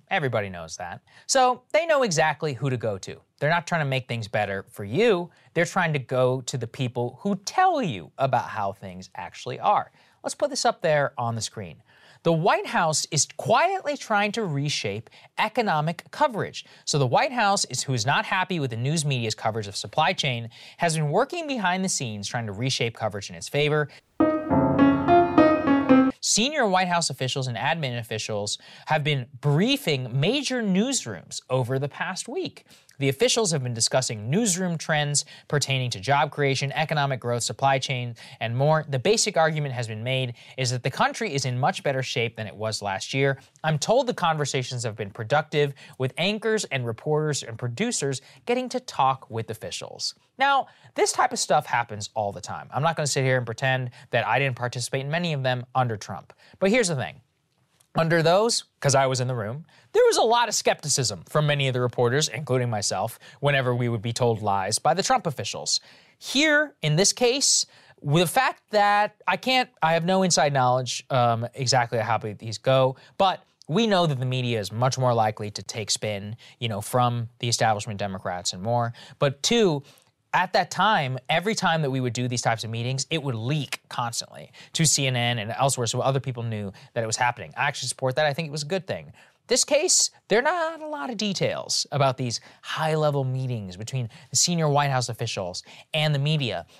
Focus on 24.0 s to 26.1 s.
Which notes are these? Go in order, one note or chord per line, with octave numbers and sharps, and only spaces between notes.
D#4
G1 F2 C#3
C#4
F4
D#4
C#4
C4